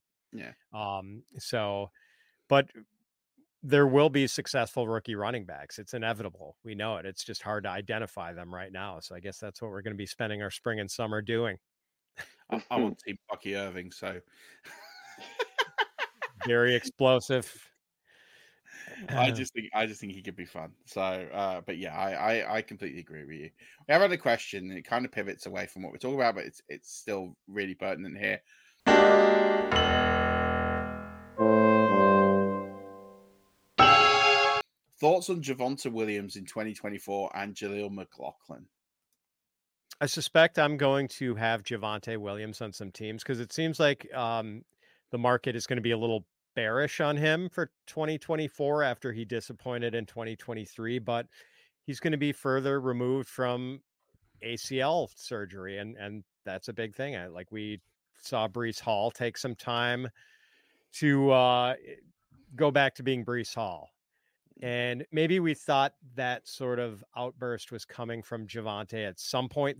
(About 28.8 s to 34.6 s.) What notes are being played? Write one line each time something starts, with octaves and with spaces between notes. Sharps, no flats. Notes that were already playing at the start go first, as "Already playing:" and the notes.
G#3 A#3 D4 F#4 G4
E1 F#7
A2 C5
G2
G#4 C#5 F5 G5 G#5 E6 E7 F#7